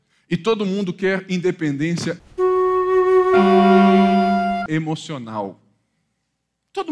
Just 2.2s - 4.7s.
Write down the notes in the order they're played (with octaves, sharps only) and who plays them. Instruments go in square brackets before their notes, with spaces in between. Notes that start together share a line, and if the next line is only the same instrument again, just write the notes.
[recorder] F#4
[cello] G3 [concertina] F5